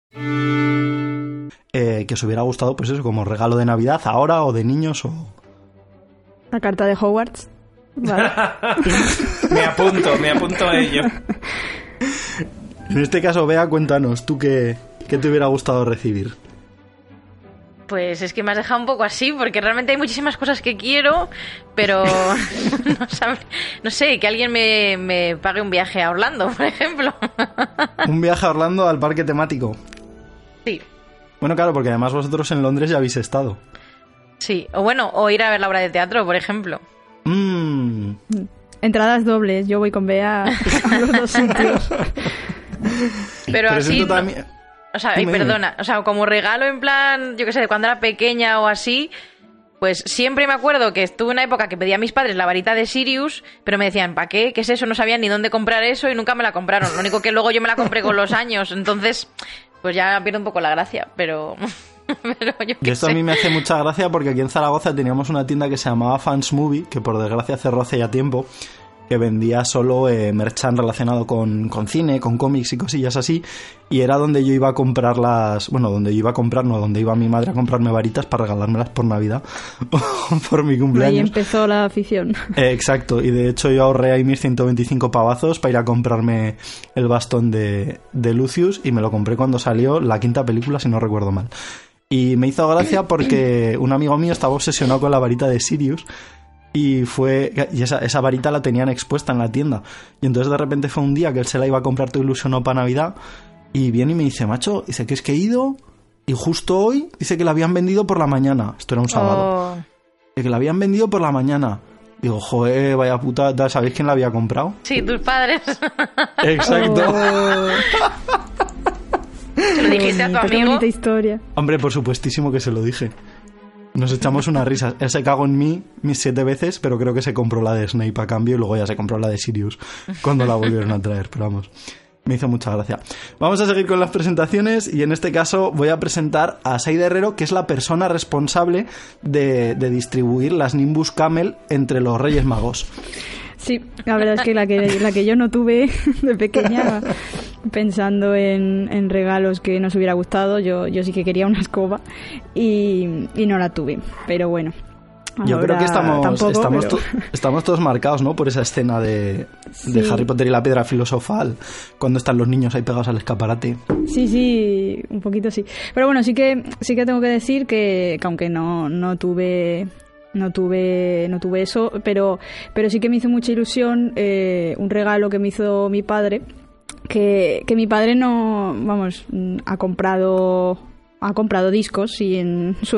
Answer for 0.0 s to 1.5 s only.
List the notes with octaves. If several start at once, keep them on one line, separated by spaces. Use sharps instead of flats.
C3 D4 A4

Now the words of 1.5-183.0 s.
eh, que os hubiera gustado, pues eso, como regalo de Navidad ahora o de niños o... La carta de Hogwarts. me apunto, me apunto a ello. En este caso, Bea, cuéntanos, ¿tú qué, qué te hubiera gustado recibir? Pues es que me has dejado un poco así, porque realmente hay muchísimas cosas que quiero, pero no, sé, que alguien me, me, pague un viaje a Orlando, por ejemplo. ¿Un viaje a Orlando al parque temático? Sí. Bueno, claro, porque además vosotros en Londres ya habéis estado. Sí, o bueno, o ir a ver la obra de teatro, por ejemplo. Mm. Entradas dobles, yo voy con Bea a los dos sitios. Pero, así... O sea, y perdona, o sea, como regalo en plan, yo qué sé, cuando era pequeña o así, pues siempre me acuerdo que estuve una época que pedía a mis padres la varita de Sirius, pero me decían, ¿para qué? ¿Qué es eso? No sabían ni dónde comprar eso y nunca me la compraron. Lo único que luego yo me la compré con los años, entonces, pues ya pierde un poco la gracia, pero... pero yo y esto a mí me hace mucha gracia porque aquí en Zaragoza teníamos una tienda que se llamaba Fans Movie, que por desgracia cerró hace ya tiempo, que vendía solo eh, merchan relacionado con, cine, con cómics y cosillas así, y era donde yo iba a comprar las, bueno, donde yo iba a comprar, no, donde iba mi madre a comprarme varitas para regalármelas por Navidad, por mi cumpleaños. Ahí empezó la afición. Eh, exacto, y de hecho yo ahorré ahí mis 125 pavazos para ir a comprarme el bastón de, de Lucius, y me lo compré cuando salió la quinta película, si no recuerdo mal. Y me hizo gracia porque un amigo mío estaba obsesionado con la varita de Sirius y fue y esa, esa, varita la tenían expuesta en la tienda y entonces de repente fue un día que él se la iba a comprar tu ilusionó para Navidad y viene y me dice macho dice que es que he ido y justo hoy dice que la habían vendido por la mañana esto era un sábado oh. que la habían vendido por la mañana Digo, joder, vaya puta, ¿sabéis quién la había comprado? Sí, tus padres. Exacto. Oh. ¿Se lo dijiste a tu amigo? historia. Hombre, por supuestísimo que se lo dije. Nos echamos una risa. Él se cagó en mí mis siete veces, pero creo que se compró la de Snape a cambio y luego ya se compró la de Sirius cuando la volvieron a traer. Pero vamos, me hizo mucha gracia. Vamos a seguir con las presentaciones y en este caso voy a presentar a Saida Herrero, que es la persona responsable de, de distribuir las Nimbus Camel entre los Reyes Magos. Sí, la verdad es que la que, la que yo no tuve de pequeña, pensando en, regalos que nos hubiera gustado, yo, yo sí que quería una escoba y, no la tuve. Pero bueno, yo creo que estamos, estamos, estamos, todos marcados, ¿no? Por esa escena de, de, Harry Potter y la piedra filosofal, cuando están los niños ahí pegados al escaparate. Sí, sí, un poquito sí. Pero bueno, sí que, sí que tengo que decir que, que aunque no, no tuve no tuve no tuve eso pero pero sí que me hizo mucha ilusión eh, un regalo que me hizo mi padre que, que mi padre no vamos ha comprado ha comprado discos y en su